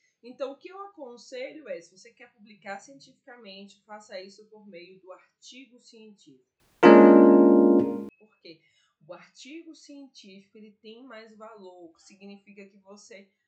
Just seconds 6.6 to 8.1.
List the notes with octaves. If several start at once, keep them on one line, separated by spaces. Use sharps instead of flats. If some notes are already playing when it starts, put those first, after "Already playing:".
G#3 A#3 C#4 D4 F4 A#4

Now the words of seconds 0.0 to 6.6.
Então, o que eu aconselho é, se você quer publicar cientificamente, faça isso por meio do artigo científico.